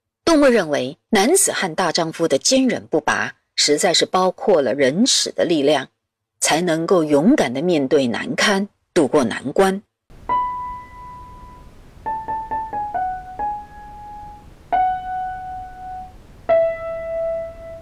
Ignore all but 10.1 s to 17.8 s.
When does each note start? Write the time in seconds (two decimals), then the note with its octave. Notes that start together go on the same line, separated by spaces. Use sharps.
10.29 B5
12.06 A5
12.28 A5
12.51 A5
12.73 G#5
12.94 F#5
13.39 G#5
14.72 F#5
16.49 E5